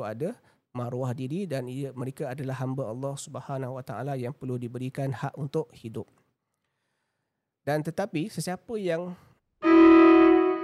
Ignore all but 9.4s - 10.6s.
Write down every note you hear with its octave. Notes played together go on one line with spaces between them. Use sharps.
E4 F#4 D#5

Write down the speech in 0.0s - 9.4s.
ada maruah diri dan ia, mereka adalah hamba Allah Subhanahu Wa Taala yang perlu diberikan hak untuk hidup. Dan tetapi sesiapa yang